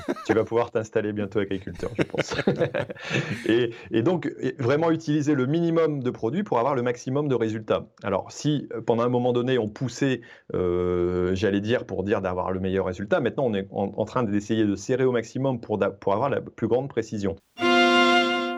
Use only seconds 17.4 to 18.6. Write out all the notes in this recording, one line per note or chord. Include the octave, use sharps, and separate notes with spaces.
B3 F4 C5 F5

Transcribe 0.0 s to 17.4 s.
tu vas pouvoir t'installer bientôt agriculteur, je pense. et, et, donc, vraiment utiliser le minimum de produits pour avoir le maximum de résultats. Alors, si pendant un moment donné, on poussait, j'allais dire, pour dire d'avoir le meilleur résultat, maintenant, on est en en train d'essayer de serrer au maximum pour, avoir la plus grande précision.